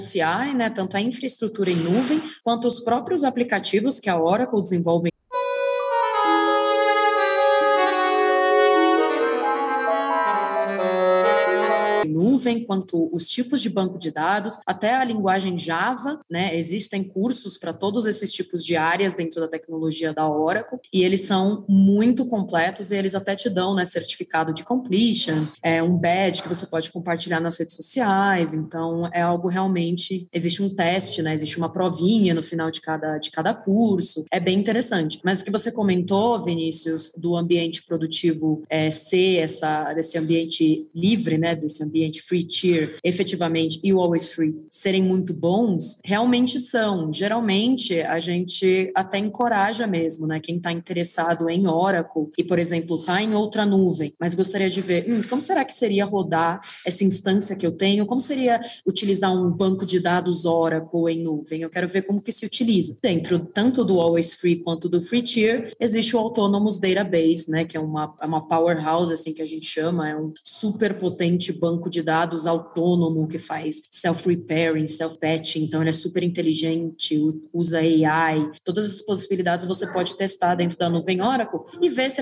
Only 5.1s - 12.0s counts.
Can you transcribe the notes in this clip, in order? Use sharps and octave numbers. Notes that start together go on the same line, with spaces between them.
B4 C#5
C#5
D6
A#4
A4 B5
G#4
E4
C#5
A4
A4
G4 C#5
G#4 C#5
D#4 G#4
F#4
D#4 G4
F#4
G#4
C#5
G#4
E4
D#4 A#4
D4
C4 A#4
B3
C4 G#5
C#4
C4 G#5
C4
C#4 E5
C4 B5
G#3
G3 G#5
E5
G3
F#3 C#5
C#5
G#3 A#4
G#3
G#3 F#4
A3
G#3 E5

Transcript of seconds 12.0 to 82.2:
em nuvem, quanto os tipos de banco de dados, até a linguagem Java, né? Existem cursos para todos esses tipos de áreas dentro da tecnologia da Oracle e eles são muito completos e eles até te dão, né, certificado de completion, é um badge que você pode compartilhar nas redes sociais Então, é algo realmente. Existe um teste, né? Existe uma provinha no final de cada, de cada curso. É bem interessante. Mas o que você comentou, Vinícius, do ambiente produtivo é, ser essa, desse ambiente livre, né? Desse ambiente free tier, efetivamente, e o always free serem muito bons, realmente são. Geralmente, a gente até encoraja mesmo, né? Quem está interessado em Oracle e, por exemplo, está em outra nuvem, mas gostaria de ver hum, como será que seria rodar essa instância que eu tenho, como seria utilizar um banco de dados Oracle em nuvem. Eu quero ver como que se utiliza. Dentro tanto do Always Free quanto do Free Tier, existe o Autonomous Database, né? Que é uma, é uma powerhouse, assim que a gente chama, é um super potente banco de dados autônomo que faz self-repairing, self-patching, então ele é super inteligente, usa AI, todas as possibilidades você pode testar dentro da nuvem Oracle e ver se